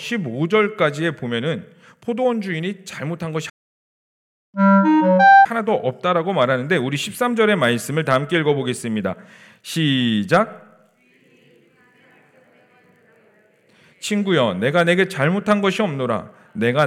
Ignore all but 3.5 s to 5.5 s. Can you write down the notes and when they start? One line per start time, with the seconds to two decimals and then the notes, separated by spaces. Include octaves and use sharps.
4.57 G3
4.84 D#4
5.02 F#3
5.19 G5